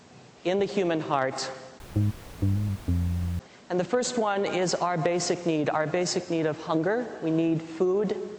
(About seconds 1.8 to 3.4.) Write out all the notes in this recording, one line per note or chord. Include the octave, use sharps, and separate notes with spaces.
G#2
G2
G#2
G2
F2